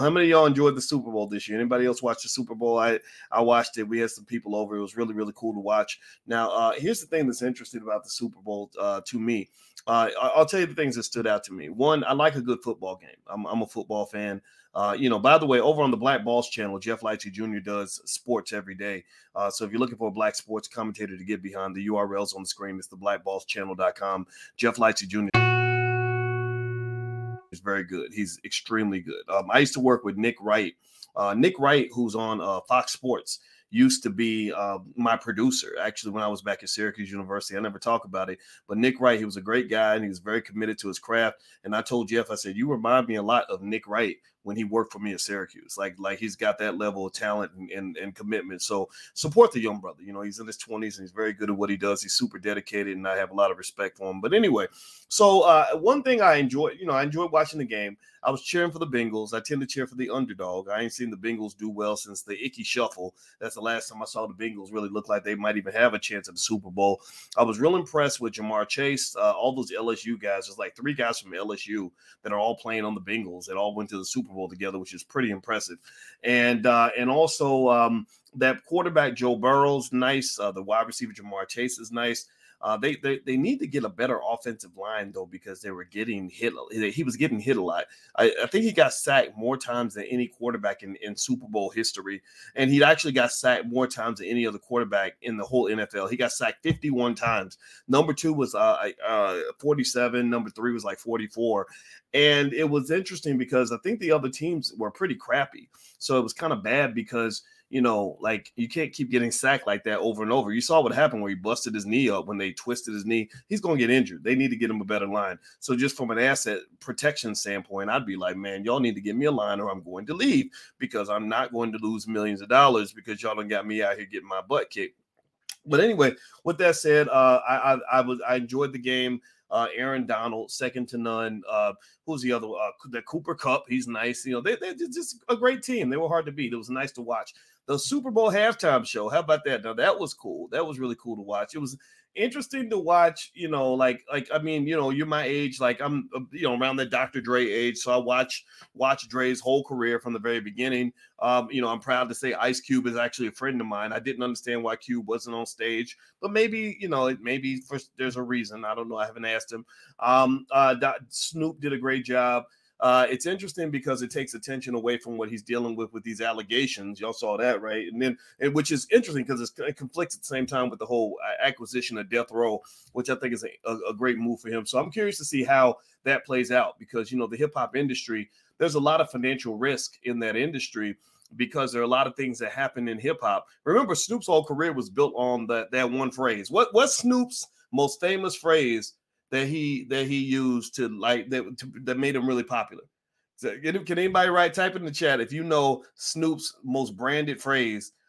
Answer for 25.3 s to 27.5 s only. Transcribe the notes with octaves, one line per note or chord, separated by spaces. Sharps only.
A#2 F#4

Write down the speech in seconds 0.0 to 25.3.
How many of y'all enjoyed the Super Bowl this year? Anybody else watch the Super Bowl? I I watched it. We had some people over. It was really, really cool to watch. Now, uh, here's the thing that's interesting about the Super Bowl uh, to me. Uh, I'll tell you the things that stood out to me. One, I like a good football game. I'm, I'm a football fan. Uh, you know, by the way, over on the Black Boss channel, Jeff Lightsey Jr. does sports every day. Uh, so if you're looking for a black sports commentator to get behind, the URL's on the screen. It's the blackbosschannel.com. Jeff Lightsey Jr.